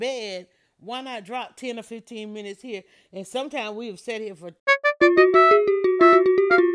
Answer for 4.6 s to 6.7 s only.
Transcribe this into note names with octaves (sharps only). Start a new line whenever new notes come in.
C#5
D5
F4 D5
F#4 D#5
F#4 E5
G#4
G4
F#4
F4 E5
F#4
F#4
G4
F#4 F5
F4